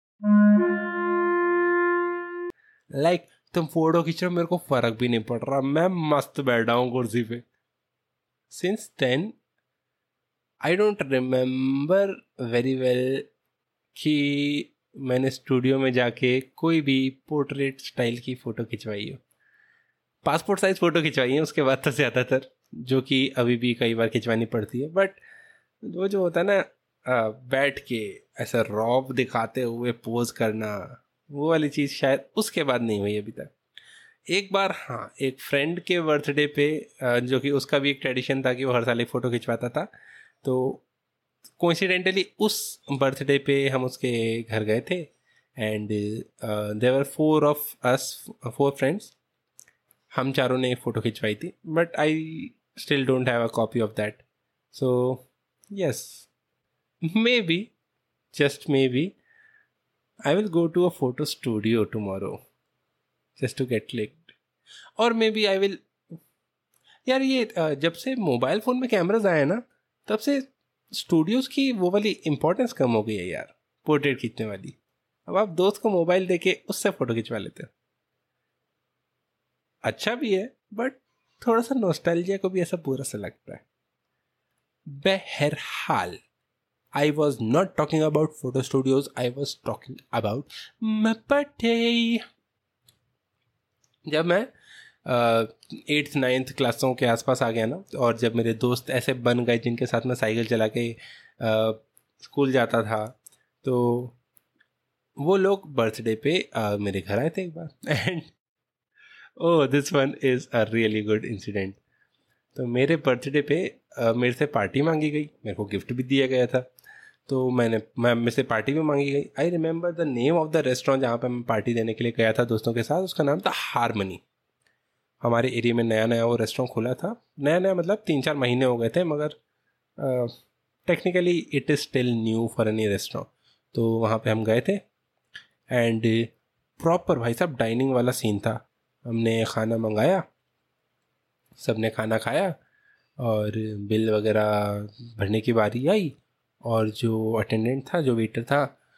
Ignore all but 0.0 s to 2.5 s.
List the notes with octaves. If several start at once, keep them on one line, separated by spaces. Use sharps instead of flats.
G#3
F4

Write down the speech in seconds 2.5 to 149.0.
like तुम photo खींच रहे हो, मेरे को फ़र्क भी नहीं पड़ रहा। मैं मस्त बैठा हूँ कुर्सी पे। Since then I don't remember very well कि मैंने स्टूडियो में जाके कोई भी पोर्ट्रेट स्टाइल की फ़ोटो खिंचवाई हो। पासपोर्ट साइज़ फ़ोटो खिंचवाई है, उसके बाद तो ज़्यादातर, जो कि अभी भी कई बार खिंचवानी पड़ती है। बट वो जो होता है ना बैठ के ऐसा रॉब दिखाते हुए पोज करना वो वाली चीज़ शायद उसके बाद नहीं हुई अभी तक। एक बार हाँ एक फ्रेंड के बर्थडे पे जो कि उसका भी एक ट्रेडिशन था कि वो हर साल एक फ़ोटो खिंचवाता था। तो कोइंसिडेंटली उस बर्थडे पे हम उसके घर गए थे and there were four of us four friends हम चारों ने फ़ोटो खिंचवाई थी but I still don't have a copy of that so yes maybe just maybe will go to a photo studio tomorrow just to get clicked और may B I will यार ये जब से मोबाइल फ़ोन में cameras आए ना, तब से स्टूडियोज की वो वाली इंपॉर्टेंस कम हो गई है यार पोर्ट्रेट खींचने वाली। अब आप दोस्त को मोबाइल दे के उससे फ़ोटो खिंचवा लेते हो। अच्छा भी है बट थोड़ा सा नोस्टैल्जिया को भी ऐसा पूरा सा लगता है। बहरहाल। I was not talking about photo studios I was talking about birthday जब मैं एट्थ नाइन्थ क्लासों के आसपास आ गया ना, और जब मेरे दोस्त ऐसे बन गए जिनके साथ मैं साइकिल चला के स्कूल जाता था तो वो लोग बर्थडे पे मेरे घर आए थे एक बार। And oh this one is a really good incident तो मेरे बर्थडे पे मेरे से पार्टी मांगी गई, मेरे को गिफ्ट भी दिया गया था। तो मैंने, मैं, मेरे से पार्टी भी मांगी गई। I remember the name of the restaurant जहाँ पे मैं पार्टी देने के लिए गया था दोस्तों के साथ, उसका नाम था हारमनी हमारे एरिया में नया नया वो रेस्टोरेंट खुला था। नया नया मतलब तीन चार महीने हो गए थे, मगर technically it is still new for any restaurant तो वहाँ पे हम गए थे एंड प्रॉपर भाई साहब डाइनिंग वाला सीन था। हमने खाना मंगाया सबने खाना खाया, और बिल वगैरह भरने की बारी आई और जो अटेंडेंट था, जो वेटर था,